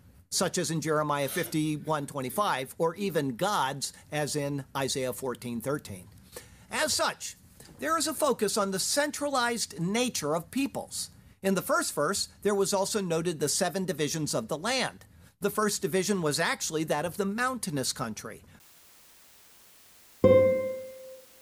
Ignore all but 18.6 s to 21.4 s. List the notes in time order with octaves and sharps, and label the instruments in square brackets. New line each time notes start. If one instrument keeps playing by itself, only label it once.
[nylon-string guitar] C5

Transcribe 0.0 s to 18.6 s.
such as in Jeremiah 51:25 or even gods as in Isaiah 14:13. As such, there is a focus on the centralized nature of peoples. In the first verse, there was also noted the seven divisions of the land. The first division was actually that of the mountainous country,